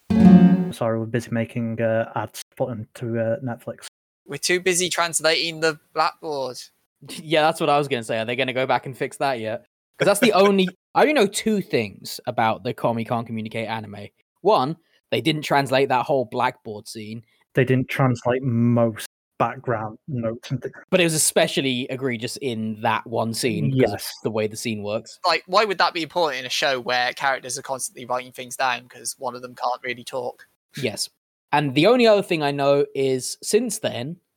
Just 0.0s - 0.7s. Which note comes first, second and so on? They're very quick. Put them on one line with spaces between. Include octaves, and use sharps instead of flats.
A3 C#4 F#3 F3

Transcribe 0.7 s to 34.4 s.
Sorry, we're busy making uh, ads to put into uh, Netflix. we're too busy translating the blackboard yeah, that's what I was going to say. Are they going to go back and fix that yet? Because that's the only. I only know two things about the Komi Can't Communicate anime. One, they didn't translate that whole blackboard scene, They didn't translate most background notes and things. but it was especially egregious in that one scene Yes. the way the scene works. like why would that be important in a show where characters are constantly writing things down because one of them can't really talk Yes. And the only other thing I know is since then,